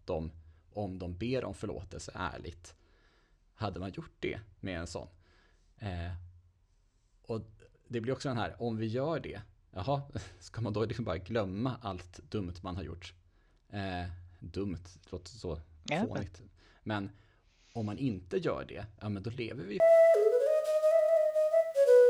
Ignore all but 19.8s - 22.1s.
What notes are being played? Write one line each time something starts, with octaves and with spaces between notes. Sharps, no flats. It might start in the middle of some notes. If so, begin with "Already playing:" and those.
Already playing: E5
G#4
A4
B4
C#5
D#5
D#5
D#5
E5
D#5
E5
D#5
D#5
E5
C#5
B4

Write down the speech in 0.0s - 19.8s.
dem om de ber om förlåtelse ärligt. Hade man gjort det med en sån? Eh, och det blir också den här, om vi gör det, jaha, ska man då liksom bara glömma allt dumt man har gjort? Eh, dumt, det låter så ja, fånigt. Men om man inte gör det, ja men då lever vi